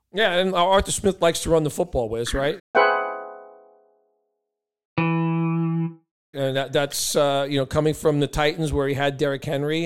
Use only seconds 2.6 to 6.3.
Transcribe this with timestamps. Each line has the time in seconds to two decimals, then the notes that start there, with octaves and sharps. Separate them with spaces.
2.75 G#4 B4 C5 E5 F#5 G5
4.98 E3